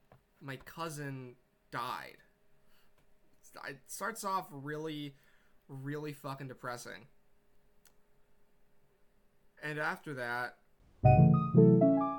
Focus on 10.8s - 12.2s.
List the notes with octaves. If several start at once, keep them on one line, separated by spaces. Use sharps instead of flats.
B1 G#2 C3 D#5 F#5 D#7
C#3 E3 A3
D#6
C3 E3 F#3 A3 E4 A4
C#4 E5
G#5 D6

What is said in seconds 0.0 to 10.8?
my cousin died. It starts off really, really fucking depressing. And after that,